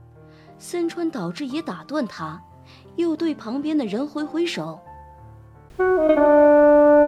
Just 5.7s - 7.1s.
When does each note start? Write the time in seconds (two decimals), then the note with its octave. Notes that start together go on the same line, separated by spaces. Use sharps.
5.79 F#4
5.98 D#4
6.09 D#4
6.17 D4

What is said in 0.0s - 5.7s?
森川导致也打断他，又对旁边的人挥挥手，